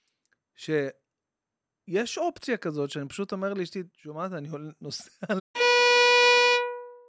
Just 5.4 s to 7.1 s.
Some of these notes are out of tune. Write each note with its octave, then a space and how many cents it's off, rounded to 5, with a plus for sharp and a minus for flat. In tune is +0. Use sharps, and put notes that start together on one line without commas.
B4 -25